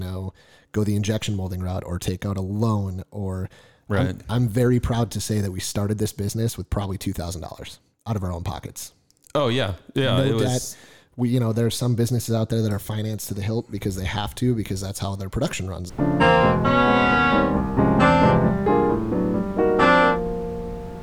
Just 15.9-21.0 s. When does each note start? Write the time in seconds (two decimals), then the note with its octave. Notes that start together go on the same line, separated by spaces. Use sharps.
15.98 C#3 F3 A3 D4
16.20 E2 A#3 C4
16.42 B2 G#3
16.64 B2 B3 C#4
16.87 G#3 C4
17.10 D#2
17.32 D#3 G3 C4
17.54 C2
17.77 C3 F3 G#3 C#4
17.99 E2 C4 D4
18.21 C3 F3 G#3 B3
18.44 G3
18.66 A#3 D4 F4 G#4
18.89 A2
19.11 F#3 B3 D4
19.34 G3
19.56 A#3 D#4 F#4 A#4
19.78 F3 C4 D4
20.01 A#3